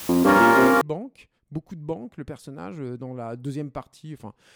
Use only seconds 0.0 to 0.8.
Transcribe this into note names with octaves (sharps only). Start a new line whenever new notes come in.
F2
G2 A#3 C#4 F4 A#4
A#2
C3